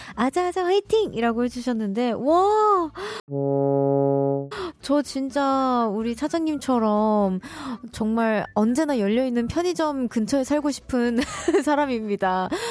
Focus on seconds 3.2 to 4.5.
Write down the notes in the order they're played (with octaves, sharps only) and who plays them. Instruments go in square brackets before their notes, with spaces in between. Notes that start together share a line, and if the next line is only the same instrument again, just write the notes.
[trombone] C#3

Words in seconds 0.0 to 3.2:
아자아자 화이팅! 이라고 해주셨는데, 와,